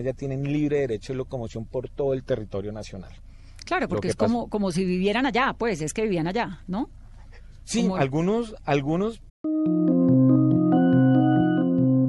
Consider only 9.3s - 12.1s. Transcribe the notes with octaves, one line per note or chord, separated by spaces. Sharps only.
D#4
F3
C4
C3
D#4
F3
C4 F#5
C3
D#4
F3
C4
C3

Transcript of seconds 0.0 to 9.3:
ya tienen libre derecho de locomoción por todo el territorio nacional. Claro, porque es como, como si vivieran allá, pues es que vivían allá, ¿no? Sí, algunos, algunos